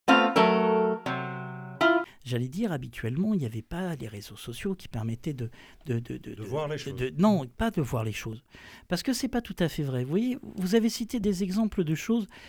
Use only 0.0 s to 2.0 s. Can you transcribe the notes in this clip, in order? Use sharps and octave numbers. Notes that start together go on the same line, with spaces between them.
A3 B3 C4 F4 F5
F#3 A3 A4 A#4
C3 F#3
E4 F4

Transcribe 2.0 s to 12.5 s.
j'allais dire habituellement, il n'y avait pas les réseaux sociaux qui permettaient de de, de, de, voir les choses. non, pas de voir les choses, parce que c'est pas tout à fait vrai. Vous voyez, vous avez cité des exemples de choses